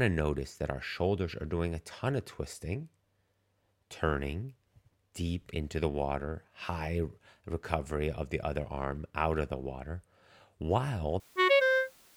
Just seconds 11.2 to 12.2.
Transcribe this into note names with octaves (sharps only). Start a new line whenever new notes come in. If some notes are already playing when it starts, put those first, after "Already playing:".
F#4
C#5
C5